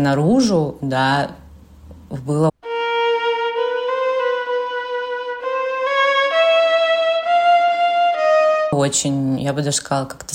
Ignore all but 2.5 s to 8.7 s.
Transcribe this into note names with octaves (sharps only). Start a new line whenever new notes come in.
A#4
B4
C5
B4
B4
C5
C#5
E5
F5
F5
D#5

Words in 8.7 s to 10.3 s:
очень, я бы даже сказала, как-то